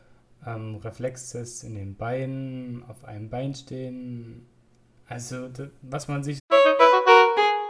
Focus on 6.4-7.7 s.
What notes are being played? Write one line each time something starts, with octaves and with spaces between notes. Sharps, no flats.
E4 C#5
D#4
E4 B4
F#4
F#4 A#4
G#4